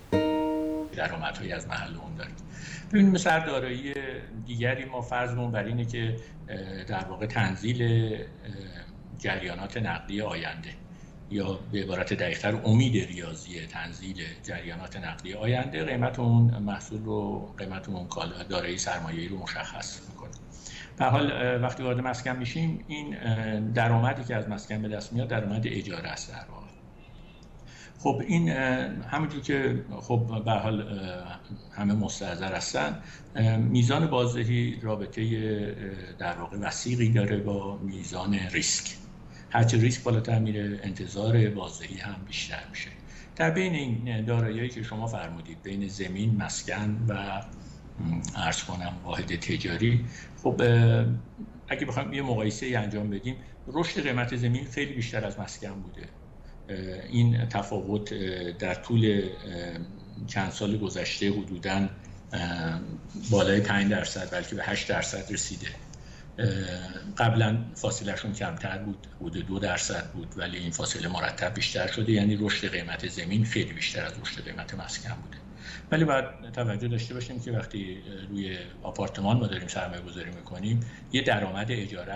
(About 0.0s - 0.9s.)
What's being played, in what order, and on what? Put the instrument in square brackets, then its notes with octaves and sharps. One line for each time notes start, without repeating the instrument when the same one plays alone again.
[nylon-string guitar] D#4 A#4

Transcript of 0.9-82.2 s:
درآمدهایی از محل اون داره. ببینیم مثل دارایی دیگری ما فرضمون بر اینه که در واقع تنزیل جریانات نقدی آینده یا به عبارت دقیقتر امید ریاضی تنزیل جریانات نقدی آینده قیمت اون محصول رو قیمت اون کالا دارایی سرمایه‌ای رو مشخص می‌کنه. به حال وقتی وارد مسکن میشیم این درآمدی که از مسکن به دست میاد درآمد اجاره است در واقع. خب این همونجور که خب به حال همه مستحضر هستن میزان بازدهی رابطه در واقع وسیقی داره با میزان ریسک. هرچه ریسک بالاتر میره انتظار بازدهی هم بیشتر میشه. در بین این داراییایی که شما فرمودید بین زمین مسکن و ارز کنم واحد تجاری خب اگه بخوایم یه مقایسه ای انجام بدیم رشد قیمت زمین خیلی بیشتر از مسکن بوده. این تفاوت در طول چند سال گذشته حدودا بالای 5 درصد بلکه به 8 درصد رسیده. قبلا فاصلهشون کمتر بود حدود دو درصد بود ولی این فاصله مرتب بیشتر شده. یعنی رشد قیمت زمین خیلی بیشتر از رشد قیمت مسکن بوده. ولی باید توجه داشته باشیم که وقتی روی آپارتمان ما داریم سرمایه گذاری می‌کنیم یه درآمد اجاره